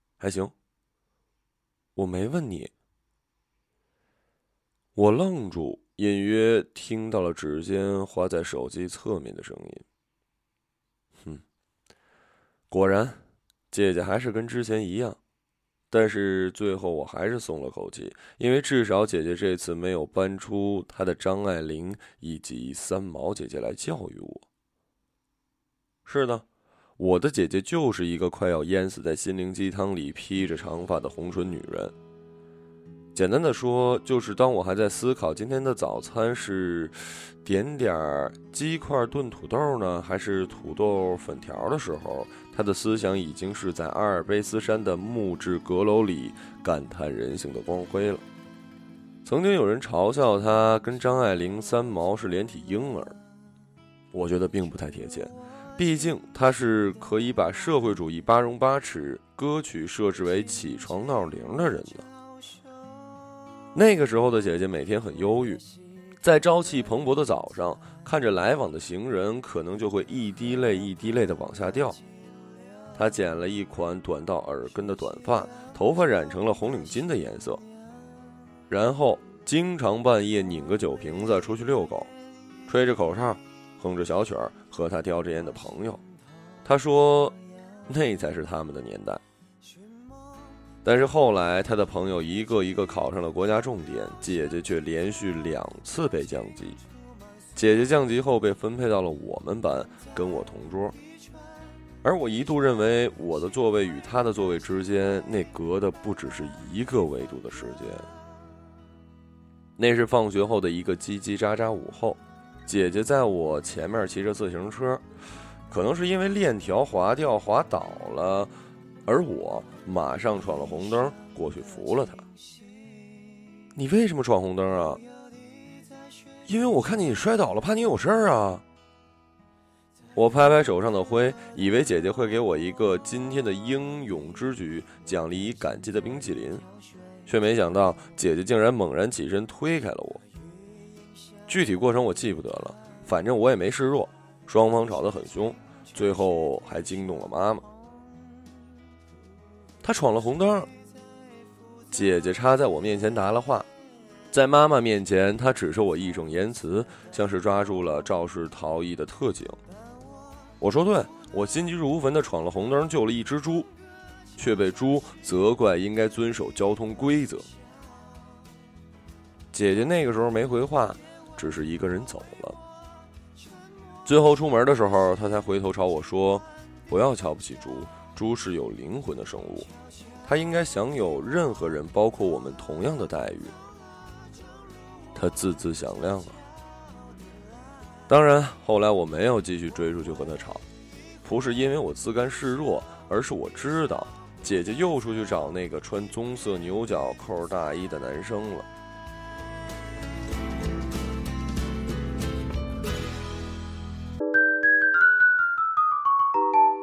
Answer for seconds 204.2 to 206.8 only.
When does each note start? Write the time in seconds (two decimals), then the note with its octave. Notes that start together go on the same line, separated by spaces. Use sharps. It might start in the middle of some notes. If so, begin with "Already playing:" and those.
Already playing: D#4 G#4 B4 D5
204.34 G6
204.63 G#6
204.82 G6
204.94 F6
205.01 F#6
205.20 F#6
205.39 F6
205.58 E6
205.77 D#6
205.91 D6
206.05 C#6
206.19 C#6
206.34 D#4 G4 B4 A#5
206.54 A5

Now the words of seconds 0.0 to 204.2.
还行。我没问你。我愣住，隐约听到了指尖划在手机侧面的声音。哼，果然，姐姐还是跟之前一样。但是最后我还是松了口气，因为至少姐姐这次没有搬出她的张爱玲以及三毛姐姐来教育我。是的，我的姐姐就是一个快要淹死在心灵鸡汤里、披着长发的红唇女人。简单的说，就是当我还在思考今天的早餐是点点儿鸡块炖土豆呢，还是土豆粉条的时候，他的思想已经是在阿尔卑斯山的木质阁楼里感叹人性的光辉了。曾经有人嘲笑他跟张爱玲、三毛是连体婴儿，我觉得并不太贴切，毕竟他是可以把社会主义八荣八耻歌曲设置为起床闹铃的人呢。那个时候的姐姐每天很忧郁，在朝气蓬勃的早上，看着来往的行人，可能就会一滴泪一滴泪的往下掉。她剪了一款短到耳根的短发，头发染成了红领巾的颜色，然后经常半夜拧个酒瓶子出去遛狗，吹着口哨，哼着小曲儿，和他叼着烟的朋友。他说，那才是他们的年代。但是后来，他的朋友一个一个考上了国家重点，姐姐却连续两次被降级。姐姐降级后被分配到了我们班，跟我同桌。而我一度认为，我的座位与她的座位之间，那隔的不只是一个维度的时间。那是放学后的一个叽叽喳喳午后，姐姐在我前面骑着自行车，可能是因为链条滑掉滑倒了。而我马上闯了红灯，过去扶了他。你为什么闯红灯啊？因为我看见你摔倒了，怕你有事儿啊。我拍拍手上的灰，以为姐姐会给我一个今天的英勇之举，奖励以感激的冰淇淋，却没想到姐姐竟然猛然起身推开了我。具体过程我记不得了，反正我也没示弱，双方吵得很凶，最后还惊动了妈妈。他闯了红灯，姐姐插在我面前答了话，在妈妈面前，他指着我义正言辞，像是抓住了肇事逃逸的特警。我说：“对，我心急如焚的闯了红灯，救了一只猪，却被猪责怪应该遵守交通规则。”姐姐那个时候没回话，只是一个人走了。最后出门的时候，她才回头朝我说：“不要瞧不起猪。”猪是有灵魂的生物，它应该享有任何人，包括我们同样的待遇。他字字响亮啊！当然，后来我没有继续追出去和他吵，不是因为我自甘示弱，而是我知道姐姐又出去找那个穿棕色牛角扣大衣的男生了。